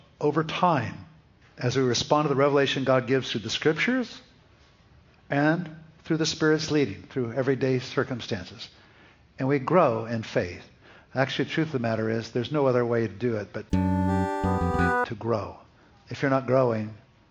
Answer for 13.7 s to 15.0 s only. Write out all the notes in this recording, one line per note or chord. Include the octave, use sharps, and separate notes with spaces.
F#2 D4
G4
F#2 B3
F2
E2
F2 B4